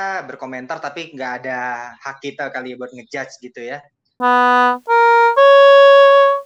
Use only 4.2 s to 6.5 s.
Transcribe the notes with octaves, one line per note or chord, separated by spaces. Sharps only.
B3
A#4
C#5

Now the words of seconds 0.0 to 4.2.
berkomentar tapi nggak ada hak kita kali buat ngejudge gitu ya.